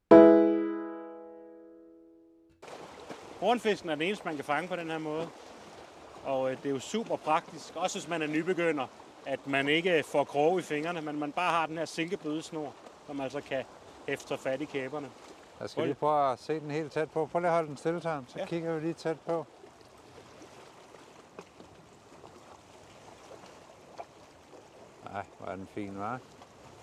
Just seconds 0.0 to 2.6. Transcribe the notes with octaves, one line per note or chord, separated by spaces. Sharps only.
G#3 E4 B4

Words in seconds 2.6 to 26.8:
Hornfisken er den eneste, man kan fange på den her måde. Og øh, det er jo super praktisk, også hvis man er nybegynder, at man ikke får kroge i fingrene, men man bare har den her silkebødesnor, som altså kan hæfte sig fat i kæberne. Jeg skal lige prøve at se den helt tæt på. Prøv lige at holde den stille, Søren. Så Ja. kigger vi lige tæt på. Nej, hvor er den fin, hva'?